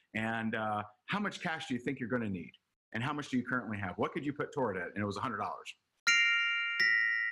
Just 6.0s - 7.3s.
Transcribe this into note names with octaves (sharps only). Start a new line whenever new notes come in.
F6 A#6 C7 D7 F7
A#6 B6